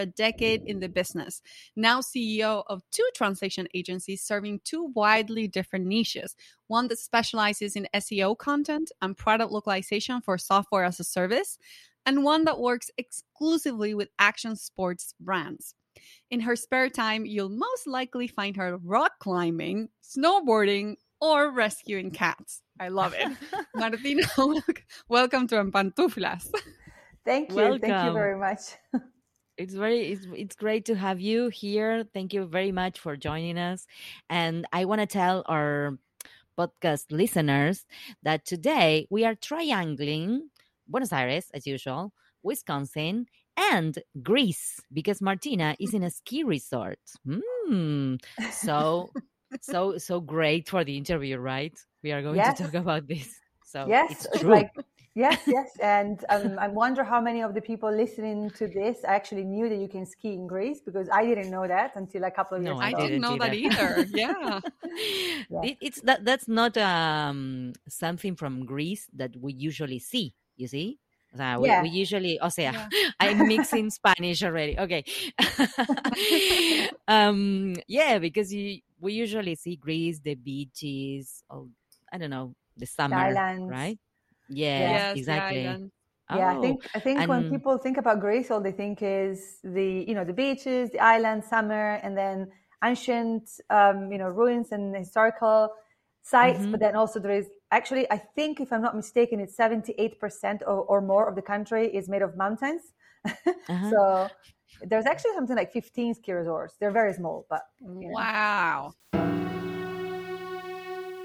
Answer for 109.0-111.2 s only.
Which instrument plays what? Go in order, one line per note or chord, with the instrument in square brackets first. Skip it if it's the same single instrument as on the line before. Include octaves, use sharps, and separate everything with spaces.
[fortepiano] A#1 G2 E3 [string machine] F#4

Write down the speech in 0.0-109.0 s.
a decade in the business, now CEO of two translation agencies serving two widely different niches one that specializes in SEO content and product localization for software as a service, and one that works exclusively with action sports brands. In her spare time, you'll most likely find her rock climbing, snowboarding, or rescuing cats. I love it. Martina, welcome to Empantuflas. Thank you. Thank you very much. It's very it's, it's great to have you here. Thank you very much for joining us. And I want to tell our podcast listeners that today we are triangling Buenos Aires as usual, Wisconsin, and Greece because Martina is in a ski resort. Hmm. So so so great for the interview, right? We are going Yes. to talk about this. So yes, it's it's true. like yes, yes, and um, I wonder how many of the people listening to this actually knew that you can ski in Greece because I didn't know that until a couple of years. No, years I didn't know that either. either. Yeah. Yeah. It, it's that that's not um something from Greece that we usually see. You see, Uh, we, Yeah. we usually. O sea, Yeah. I'm mixing Spanish already. Okay. um. Yeah, because you, we usually see Greece, the beaches. Oh, I don't know, the summer, islands. right? Yes, yes, exactly. island. Yeah, I Oh, think I think when people think about Greece, all they think is the you know the beaches, the island, summer, and then ancient um, you know ruins and historical sites. Mhm. But then also there is actually I think if I'm not mistaken, it's 78 percent or, or more of the country is made of mountains. uh-huh. So there's actually something like 15 ski resorts. They're very small, but you know, Wow.